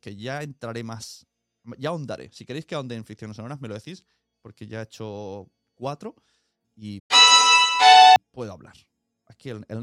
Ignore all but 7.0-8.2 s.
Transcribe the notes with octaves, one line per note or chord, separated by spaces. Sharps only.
B5 E6
F#5 A5